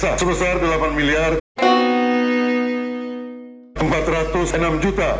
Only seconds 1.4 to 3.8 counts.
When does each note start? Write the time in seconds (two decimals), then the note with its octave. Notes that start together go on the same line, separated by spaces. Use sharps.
1.58 B3 C4 D#4 F#4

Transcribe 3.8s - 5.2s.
406 juta